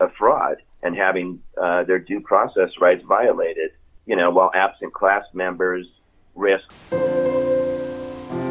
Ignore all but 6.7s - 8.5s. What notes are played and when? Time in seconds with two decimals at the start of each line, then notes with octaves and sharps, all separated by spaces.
6.92 F2 D3 F3 C5
7.26 C5
8.30 C3 F3